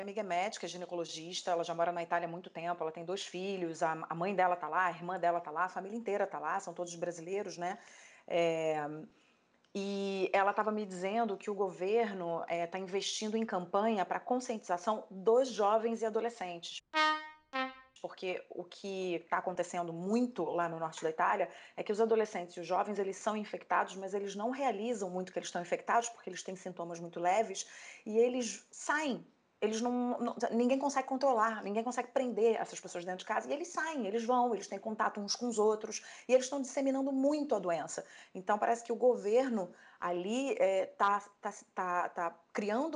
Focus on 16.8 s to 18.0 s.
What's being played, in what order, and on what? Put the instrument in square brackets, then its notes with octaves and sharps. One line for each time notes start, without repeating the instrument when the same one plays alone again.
[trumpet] D#4
C4